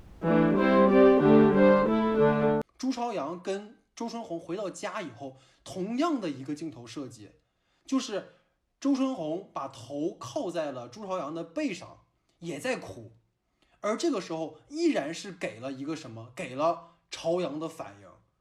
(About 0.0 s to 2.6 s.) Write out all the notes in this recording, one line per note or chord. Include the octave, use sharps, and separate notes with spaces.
E3 A3 D4
G3 C4 E4 C5
C4 G4 D5
D3 A3 D4 G4
G3 D4 C5
A3 E4 A4
D3 A3 D4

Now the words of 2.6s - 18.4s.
朱朝阳跟周春红回到家以后，同样的一个镜头设计，就是周春红把头靠在了朱朝阳的背上，也在哭。而这个时候，依然是给了一个什么？给了朝阳的反应。